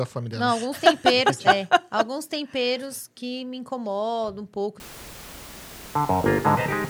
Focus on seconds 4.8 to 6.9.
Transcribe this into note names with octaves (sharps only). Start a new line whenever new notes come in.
D3
F#2
G1 A#3 F4
G#2 D3 G#3
B4 C5 D#5 A5 A#5
G#3 D#4 G4